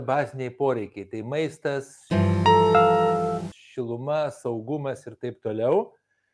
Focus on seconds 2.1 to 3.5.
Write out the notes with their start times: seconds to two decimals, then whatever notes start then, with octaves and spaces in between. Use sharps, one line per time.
2.11 G2 E3 F3
2.46 A4 A#5
2.75 F5 E6